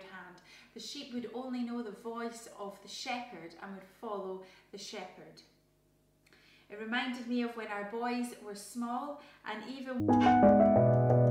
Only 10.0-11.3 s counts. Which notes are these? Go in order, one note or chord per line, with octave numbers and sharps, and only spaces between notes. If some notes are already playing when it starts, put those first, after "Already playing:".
Already playing: G#2
B3 G#5
F#5
G#3 D5
E5
B2
B2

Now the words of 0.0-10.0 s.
hand. The sheep would only know the voice of the shepherd and would follow the shepherd. It reminded me of when our boys were small, and even